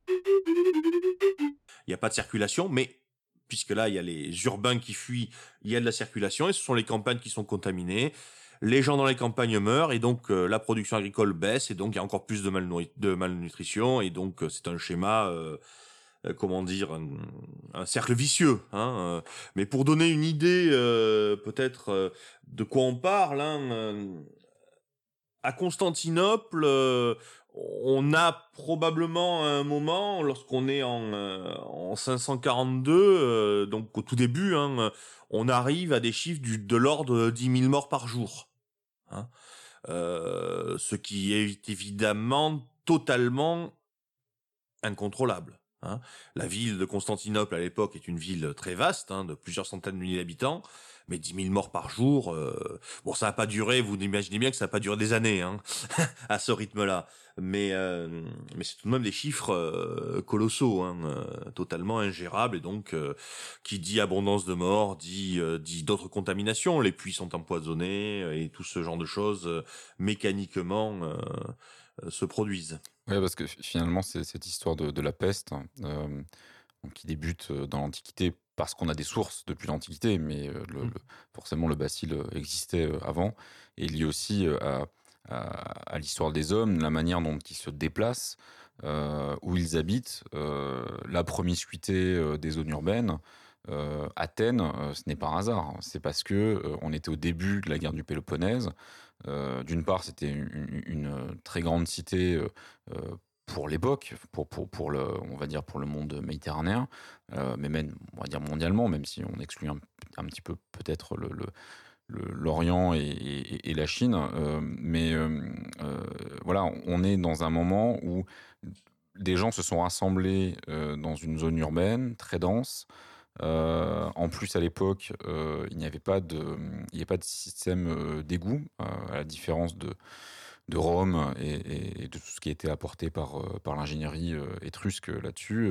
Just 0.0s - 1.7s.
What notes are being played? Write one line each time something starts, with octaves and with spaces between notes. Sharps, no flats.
F#4
G4
E4
F4
F#4
D#4
E4
F4
F#4
G4
D4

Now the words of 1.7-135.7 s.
n'y a pas de circulation, mais puisque là, il y a les urbains qui fuient, il y a de la circulation, et ce sont les campagnes qui sont contaminées les gens dans les campagnes meurent et donc euh, la production agricole baisse et donc il y a encore plus de, de malnutrition et donc euh, c'est un schéma euh, comment dire un, cercle vicieux hein, mais pour donner une idée peut-être de quoi on parle hein, à Constantinople on a probablement un moment lorsqu'on est en, en 542 donc au tout début hein, on arrive à des chiffres de l'ordre de 10 000 morts par jour Hein. Euh, ce qui est évidemment totalement incontrôlable. Hein. La ville de Constantinople à l'époque est une ville très vaste, hein, de plusieurs centaines de milliers d'habitants mais 10 000 morts par jour, euh, bon, ça n'a pas duré, vous imaginez bien que ça n'a pas duré des années, hein, à ce rythme-là. Mais, euh, mais c'est tout de même des chiffres euh, colossaux, totalement ingérables, et donc, qui dit abondance de morts, dit, dit d'autres contaminations, les puits sont empoisonnés, et tout ce genre de choses, mécaniquement, se produisent. Oui, parce que finalement, c'est cette histoire de, de la peste, qui débute dans l'Antiquité parce qu'on a des sources depuis l'Antiquité, mais mmh. forcément le bacille existait avant, et lié aussi à, l'histoire des hommes, la manière dont ils se déplacent, où ils habitent, la promiscuité des zones urbaines. Athènes, ce n'est pas un hasard, c'est parce que on était au début de la guerre du Péloponnèse. D'une part, c'était une, une, très grande cité pour l'époque, pour, le, on va dire pour le monde méditerranéen, euh, mais même, on va dire mondialement, même si on exclut un, petit peu peut-être l'Orient et, la Chine. Euh, mais euh, voilà, on est dans un moment où des gens se sont rassemblés dans une zone urbaine très dense. En plus, à l'époque, il n'y avait pas de, il n'y avait pas de système d'égout, à la différence de de Rome et, de tout ce qui a été apporté par, euh, par l'ingénierie euh, étrusque là-dessus.